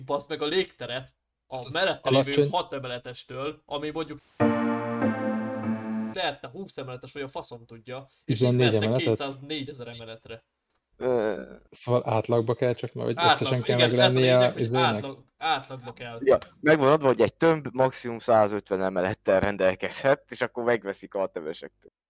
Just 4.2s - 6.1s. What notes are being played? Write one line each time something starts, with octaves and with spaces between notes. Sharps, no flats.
A#2 A#3 D4
A2 C4
A2